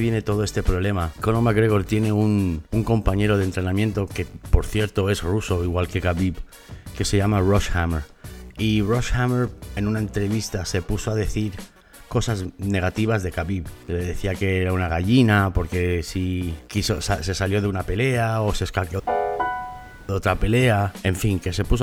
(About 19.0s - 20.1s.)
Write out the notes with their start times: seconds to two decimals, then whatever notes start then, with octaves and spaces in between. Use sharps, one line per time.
19.07 G#4 B4 D5 F5 F#5
19.39 F#5 B5 F#6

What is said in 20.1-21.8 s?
de otra pelea. En fin, que se puso